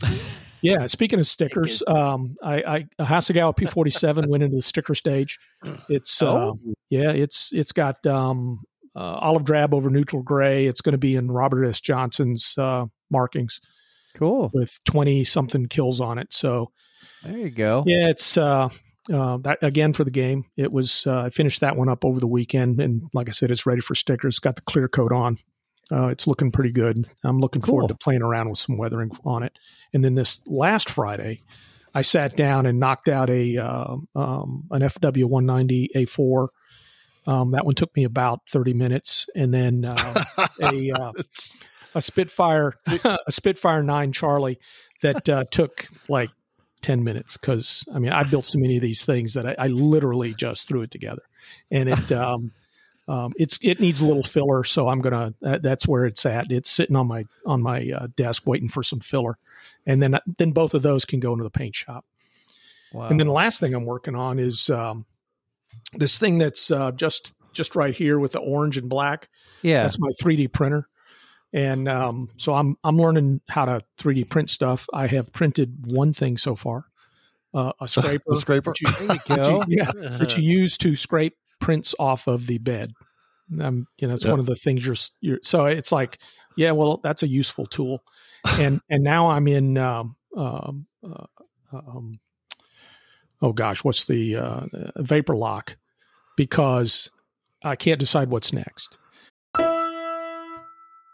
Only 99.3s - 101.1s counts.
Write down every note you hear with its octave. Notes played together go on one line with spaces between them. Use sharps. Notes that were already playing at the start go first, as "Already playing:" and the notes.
E4 E6